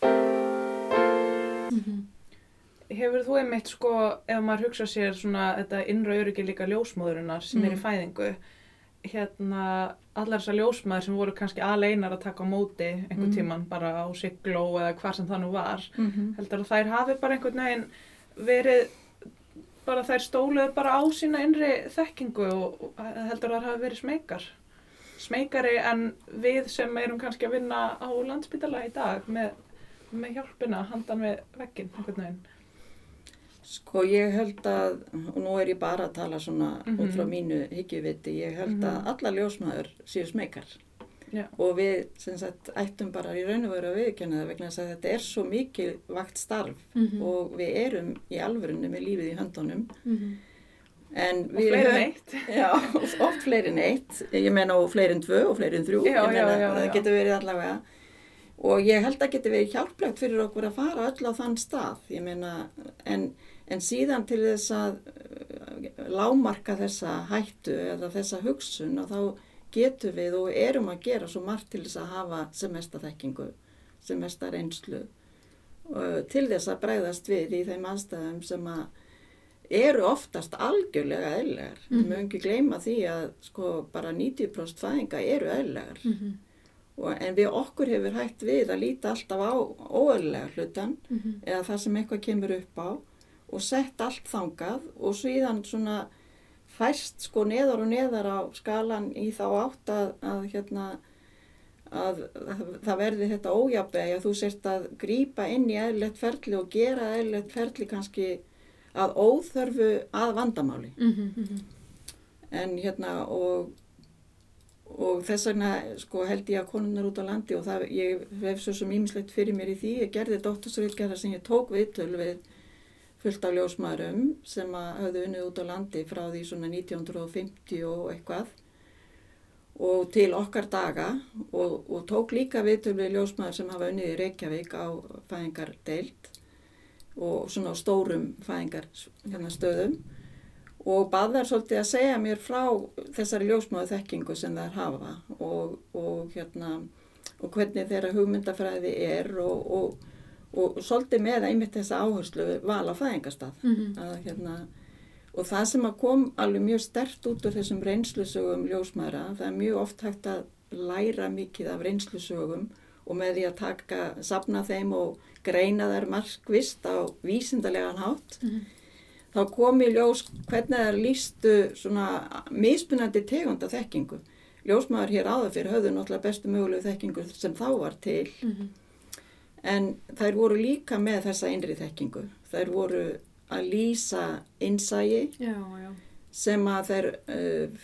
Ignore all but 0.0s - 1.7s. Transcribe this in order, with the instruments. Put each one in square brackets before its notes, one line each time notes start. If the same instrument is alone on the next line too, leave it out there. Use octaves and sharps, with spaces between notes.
[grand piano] A3 C4 G4 A#4
A#3 F4 A4 C5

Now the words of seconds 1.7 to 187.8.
Mhm. Hefur þú einmitt sko, ef maður hugsa sér svona þetta innra öryggi líka ljósmóðurinnar sem er í Mm. fæðingu, hérna allar þessar ljósmaður sem voru kannski aleinar að taka á móti einhvern Mm. tíman bara á sigló eða hvað sem það nú var, Mm -hmm. heldur að þær hafi bara einhvern veginn verið bara þær stóluðu bara á sína innri þekkingu og, og heldur að þær hafi verið smekar smekari en við sem erum kannski að vinna á landsbytala í dag með, með hjálpina handan við veggin einhvern veginn Sko ég held að, og nú er ég bara að tala svona Mhm. út frá mínu hyggjuviti, ég held Mhm. að alla ljósmaður séu smekar. Já. Og við, sem sagt, ættum bara í raun og veru að viðkjanna það vegna þess að þetta er svo mikið vakt starf Mhm. og við erum í alvörunni með lífið í höndunum. En og fleiri höfum- neitt Já, oft fleiri en eitt, ég meina og fleiri en tvö og fleiri en þrjú, Já, já, já, það getur verið allavega. Og ég held að getur verið hjálplegt fyrir okkur að fara öll á þann stað, ég meina en, en síðan til þess að uh, lámarka þessa hættu eða þessa hugsun og þá getum við og erum að gera svo margt til þess að hafa sem mesta þekkingu, sem mesta reynslu uh, til þess að bregðast við í þeim aðstæðum sem að eru oftast algjörlega eðlegar. Mm Mhm. Við mögum ekki gleyma því að sko bara 90% fæðinga eru eðlegar. Mhm. Og, en við okkur hefur hægt við að líta alltaf á óeðlega hlutan Mhm. eða það sem eitthvað kemur upp á og sett allt þangað og síðan svona fæst sko neðar og neðar á skalan í þá átt að, að hérna að það verði þetta ójafnvegi að þú sért að grípa inn í eðlilegt ferli og gera eðlilegt ferli kannski að óþörfu að vandamáli Mhm. Mhm. en hérna og og þess vegna sko, held ég að konunar út á landi og það, ég hef svo sem ímislegt fyrir mér í því, ég gerði dóttursriðgerðar sem ég tók viðtöl við fullt af ljósmaðurum sem að hafðu unnið út á landi frá því svona 1950 og eitthvað og til okkar daga og, og tók líka viðtöl við ljósmaður sem hafa unnið í Reykjavík á fæðingardeild og svona á stórum fæðingarstöðum hérna, og baðar svolítið að segja mér frá þessari ljósmáðu þekkingu sem þær hafa og, og, hérna, og hvernig þeirra hugmyndafræði er og, og svolítið með einmitt þessa áherslu val á fæðingastað mm -hmm. að, hérna, og það sem kom alveg mjög stert út úr þessum reynslusögum ljósmaðra, það er mjög oft hægt að læra mikið af reynslusögum og með því að taka, sapna þeim og greina þær markvist á vísindarlegan hátt mm -hmm þá kom í ljós hvernig er lístu svona mismunandi tegunda þekkingu. Ljósmaður hér áður fyrir höfðu náttúrulega bestu mögulegu þekkingu sem þá var til mm -hmm. en þær voru líka með þessa einri þekkingu. Þær voru að lýsa innsægi já, já. sem að þær uh,